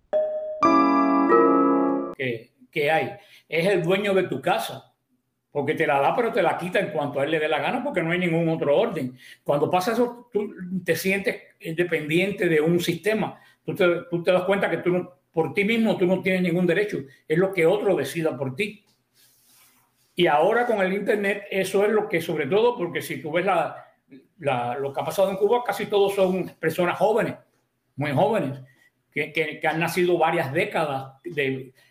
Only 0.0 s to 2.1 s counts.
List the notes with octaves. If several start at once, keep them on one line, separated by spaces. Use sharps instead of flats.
D#5
G3 A#3 C#4 E4 D6
F3 G#3 C#4 F4 A#4